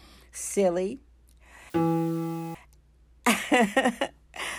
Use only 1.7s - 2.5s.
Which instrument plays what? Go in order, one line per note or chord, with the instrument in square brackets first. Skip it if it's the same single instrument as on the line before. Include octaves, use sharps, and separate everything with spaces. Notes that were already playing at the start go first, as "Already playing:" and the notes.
[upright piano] E3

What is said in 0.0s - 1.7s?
silly.